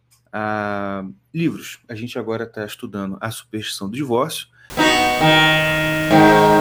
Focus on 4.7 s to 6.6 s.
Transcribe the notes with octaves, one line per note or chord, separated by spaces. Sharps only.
B3 D#4 F#4
D#3
G#2 D#3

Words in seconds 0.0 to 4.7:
ah, livros. A gente agora está estudando a superstição do divórcio.